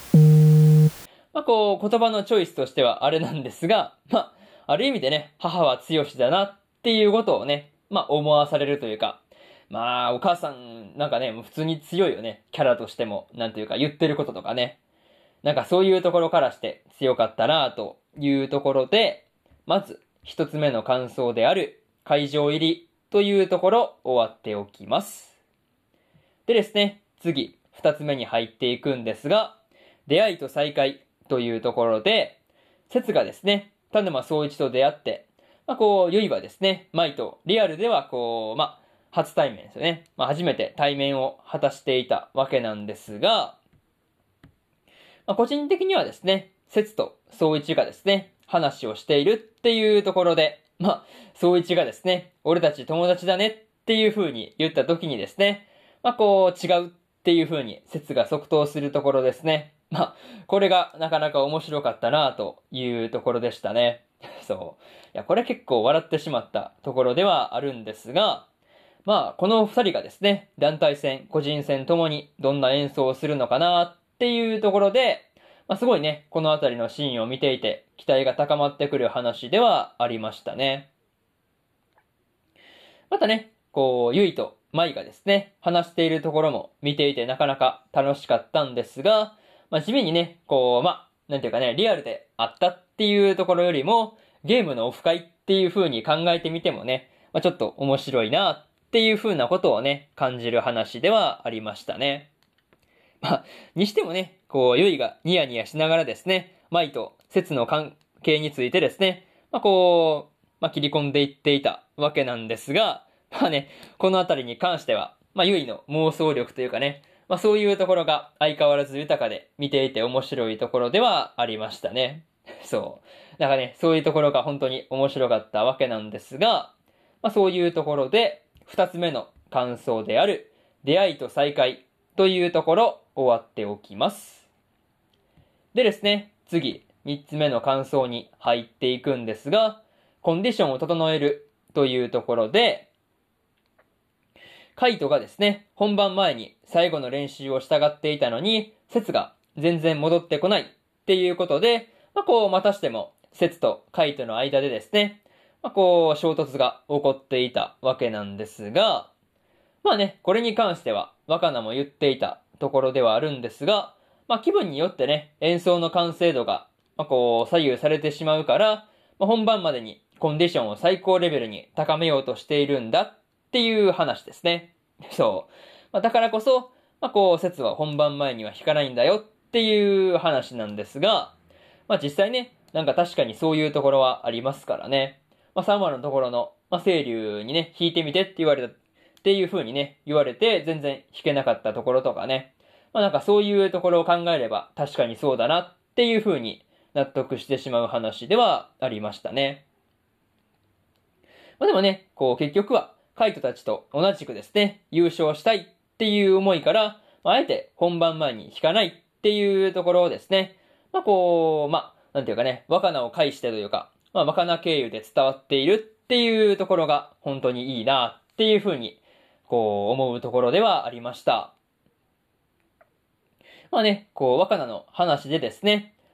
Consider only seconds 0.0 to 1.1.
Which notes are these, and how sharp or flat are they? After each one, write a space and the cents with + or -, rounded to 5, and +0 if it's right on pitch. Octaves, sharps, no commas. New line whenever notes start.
D#3 -20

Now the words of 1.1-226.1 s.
まあ、こう、言葉のチョイスとしてはあれなんですが、まあ、ある意味でね、母は強しだなっていうことをね、まあ、思わされるというか、まあ、お母さん、なんかね、もう普通に強いよね。キャラとしても、なんていうか、言ってることとかね。なんかそういうところからして強かったなというところで、まず、一つ目の感想である、会場入りというところ、終わっておきます。でですね、次、二つ目に入っていくんですが、出会いと再会というところで、説がですね、田沼総一と出会って、まあ、こう、ゆいはですね、舞とリアルではこう、まあ、初対面ですよね。まあ、初めて対面を果たしていたわけなんですが、まあ、個人的にはですね、節と総一がですね、話をしているっていうところで、まあ、総一がですね、俺たち友達だねっていう風に言った時にですね、まあ、こう、違うっていう風に説が即答するところですね。まあ、これがなかなか面白かったなというところでしたね。そう。いや、これ結構笑ってしまったところではあるんですが、まあ、この二人がですね、団体戦、個人戦ともにどんな演奏をするのかなっていうところで、まあ、すごいね、このあたりのシーンを見ていて、期待が高まってくる話ではありましたね。またね、こう、ゆいとまいがですね、話しているところも見ていてなかなか楽しかったんですが、まあ、地味にね、こう、まあ、なんていうかね、リアルであったっていうところよりも、ゲームのオフ会っていう風に考えてみてもね、まあ、ちょっと面白いなっていう風なことをね、感じる話ではありましたね。まあ、にしてもね、こう、ゆいがニヤニヤしながらですね、マイと説の関係についてですね、まあ、こう、まあ、切り込んでいっていたわけなんですが、まあね、このあたりに関しては、まあ、ゆいの妄想力というかね、まあ、そういうところが相変わらず豊かで見ていて面白いところではありましたね。そう。だかね、そういうところが本当に面白かったわけなんですが、まあ、そういうところで、二つ目の感想である、出会いと再会というところ、終わっておきます。でですね、次、三つ目の感想に入っていくんですが、コンディションを整えるというところで、カイトがですね、本番前に最後の練習を従っていたのに、節が全然戻ってこないっていうことで、まあ、こう、またしても、節とカイトの間でですね、まあ、こう、衝突が起こっていたわけなんですが、まあね、これに関しては、若菜も言っていたところではあるんですが、まあ気分によってね、演奏の完成度が、まあこう、左右されてしまうから、まあ、本番までにコンディションを最高レベルに高めようとしているんだっていう話ですね。そう。まあだからこそ、まあこう、説は本番前には弾かないんだよっていう話なんですが、まあ実際ね、なんか確かにそういうところはありますからね。まあ3話のところの、まあ清流にね、弾いてみてって言われた、っ ていう風にね、言われて全然弾けなかったところとかね。まあなんかそういうところを考えれば確かにそうだなっていう風に納得してしまう話ではありましたね。まあでもね、こう結局はカイトたちと同じくですね、優勝したいっていう思いから、まああえて本番前に弾かないっていうところをですね、まあこう、まあ、なんていうかね、若菜を介してというか、まあ若菜経由で伝わっているっていうところが本当にいいなっていうふうに、こう思うところではありました。まあね、こう若菜の話でですね、